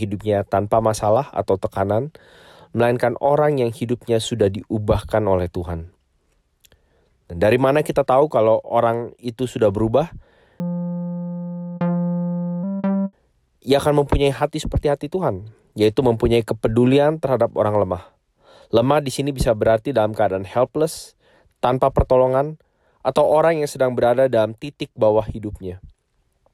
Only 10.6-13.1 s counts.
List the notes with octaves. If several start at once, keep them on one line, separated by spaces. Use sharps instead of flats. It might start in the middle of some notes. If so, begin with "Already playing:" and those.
Already playing: F3
F3
G3
G3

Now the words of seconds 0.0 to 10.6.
hidupnya tanpa masalah atau tekanan, melainkan orang yang hidupnya sudah diubahkan oleh Tuhan. Dan dari mana kita tahu kalau orang itu sudah berubah?